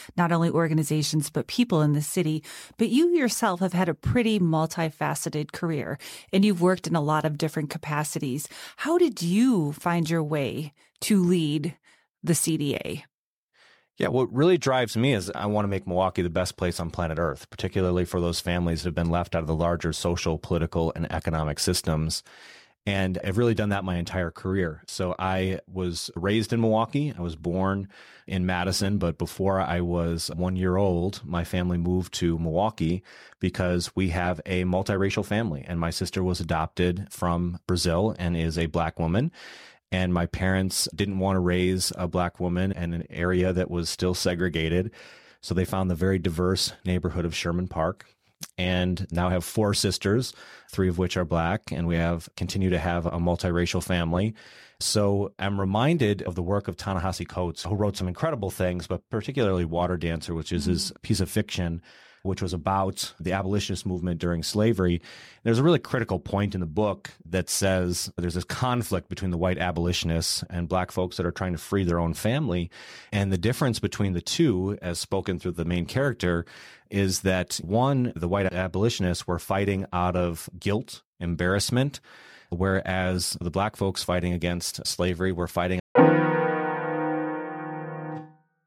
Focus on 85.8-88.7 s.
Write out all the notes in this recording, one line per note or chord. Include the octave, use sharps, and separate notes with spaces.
D#3 F3 B3 A#4 B4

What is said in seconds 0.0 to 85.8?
not only organizations, but people in the city. But you yourself have had a pretty multifaceted career and you've worked in a lot of different capacities. How did you find your way to lead the CDA? Yeah, what really drives me is I want to make Milwaukee the best place on planet Earth, particularly for those families that have been left out of the larger social, political, and economic systems. And I've really done that my entire career. So I was raised in Milwaukee. I was born in Madison, but before I was one year old, my family moved to Milwaukee because we have a multiracial family and my sister was adopted from Brazil and is a black woman. And my parents didn't want to raise a black woman in an area that was still segregated. So they found the very diverse neighborhood of Sherman Park and now have four sisters, three of which are black, and we have continue to have a multiracial family. So I'm reminded of the work of Ta-Nehisi Coates, who wrote some incredible things, but particularly Water Dancer, which is mm-hmm. his piece of fiction which was about the abolitionist movement during slavery. There's a really critical point in the book that says there's this conflict between the white abolitionists and black folks that are trying to free their own family. And the difference between the two, as spoken through the main character, is that one, the white abolitionists were fighting out of guilt, embarrassment, Whereas the black folks fighting against slavery were fighting